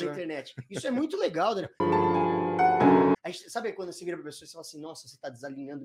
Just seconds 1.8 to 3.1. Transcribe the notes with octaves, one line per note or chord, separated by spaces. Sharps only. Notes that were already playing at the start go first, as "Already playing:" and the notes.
Already playing: G2 D3 F3 G#3 B5
A5
G#5
F#5
F#1 F#2 D3 F#3 G#5